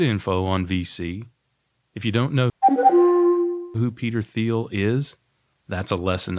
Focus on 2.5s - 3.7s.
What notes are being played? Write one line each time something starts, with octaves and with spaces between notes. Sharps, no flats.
G5
C#4
B4
G5
F4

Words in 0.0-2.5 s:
info on VC. If you don't know